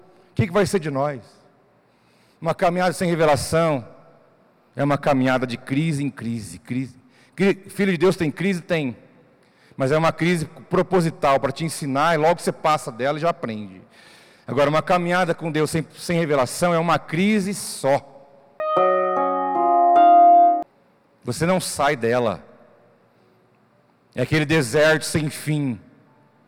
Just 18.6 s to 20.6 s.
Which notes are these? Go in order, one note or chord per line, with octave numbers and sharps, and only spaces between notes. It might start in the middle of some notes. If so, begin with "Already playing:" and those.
Already playing: D#5
F#3
C#4
F4
D#4 F5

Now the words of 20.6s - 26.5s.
Você não sai dela. É aquele deserto sem fim.